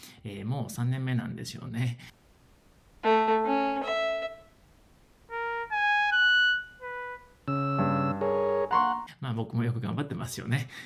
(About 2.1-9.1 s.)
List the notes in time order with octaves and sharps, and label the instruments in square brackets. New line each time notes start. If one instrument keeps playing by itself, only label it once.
[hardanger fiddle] A3
C#4
E5
[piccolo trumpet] A#4
G#5
F#6
B4
[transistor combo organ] C#3 E6
[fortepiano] G2
[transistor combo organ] G#4 A#4 C#5
[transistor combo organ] F#5 [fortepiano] A#5 C6 C#6